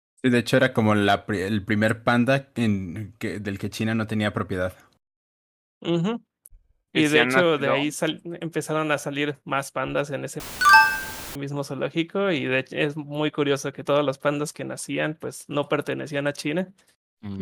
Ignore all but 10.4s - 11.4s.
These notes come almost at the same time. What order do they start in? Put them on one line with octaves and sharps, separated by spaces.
F#6 D6 G6 A5